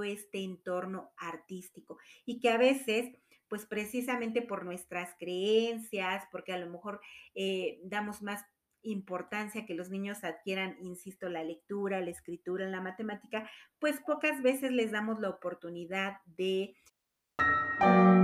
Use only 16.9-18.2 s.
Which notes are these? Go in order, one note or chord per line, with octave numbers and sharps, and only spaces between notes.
E6 A#6
F#3 A#3 D5 G5